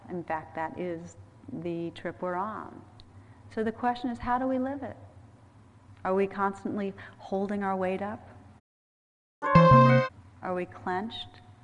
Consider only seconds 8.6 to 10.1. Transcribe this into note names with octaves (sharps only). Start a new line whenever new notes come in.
D4 C5 C#5
E3 C5 C6
C3 A#3
D#5 F#5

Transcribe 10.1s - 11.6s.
Are we clenched?